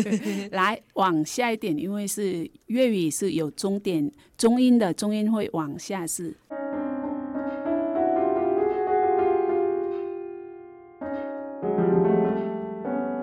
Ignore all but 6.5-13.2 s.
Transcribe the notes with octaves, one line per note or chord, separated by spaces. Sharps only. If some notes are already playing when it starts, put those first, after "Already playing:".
Already playing: C#4 D#4
C4 D4
C4 D4
C#4 D#4
D4 E4
E4 F#4
F4 G4
F4 G4
F#4 G#4
F#4 G#4
F#4 G#4
F4 G4
F4 G4
F4 G4
C#4 D#4
F#3 G#3
F3 G3
F3 G3
A3
F#3 G#3
G3 A3
B3 C#4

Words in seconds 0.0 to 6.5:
来，往下一点，因为是粤语是有中点中音的，中音会往下是